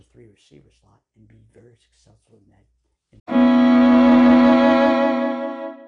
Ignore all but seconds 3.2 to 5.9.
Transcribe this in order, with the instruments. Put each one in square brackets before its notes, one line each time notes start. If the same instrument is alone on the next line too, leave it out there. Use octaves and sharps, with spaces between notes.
[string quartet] B3 [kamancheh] C#4 E4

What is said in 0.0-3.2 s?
three receiver slot and be very successful in that in